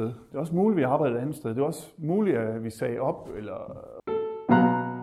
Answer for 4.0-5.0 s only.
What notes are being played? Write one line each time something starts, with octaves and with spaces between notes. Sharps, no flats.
A4
B2 F#3 B3 F5 A#5 F#6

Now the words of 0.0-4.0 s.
Det er også muligt, at vi arbejder et andet sted. Det er også muligt, at vi sagde op eller